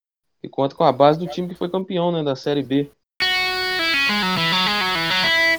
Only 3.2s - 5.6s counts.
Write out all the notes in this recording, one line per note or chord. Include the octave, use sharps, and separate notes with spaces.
F#4
E4
C#4
G#3
F#3
E3
F#3
G#3
F#3
E3
F#3
E4